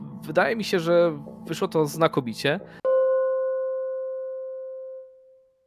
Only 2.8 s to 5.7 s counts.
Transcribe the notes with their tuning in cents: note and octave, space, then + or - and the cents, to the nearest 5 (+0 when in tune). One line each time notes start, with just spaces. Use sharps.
C5 +0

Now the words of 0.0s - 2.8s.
wydaje mi się, że wyszło to znakomicie,